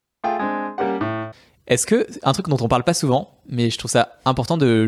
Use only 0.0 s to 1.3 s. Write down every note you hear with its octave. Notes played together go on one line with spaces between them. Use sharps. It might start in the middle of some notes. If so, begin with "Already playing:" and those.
A3 F4 G#4 G5
G#3 C4 D4
G3 A#3 C#4 G4 F#5
A2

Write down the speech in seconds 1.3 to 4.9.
Est-ce que un truc dont on parle pas souvent, mais je trouve ça important de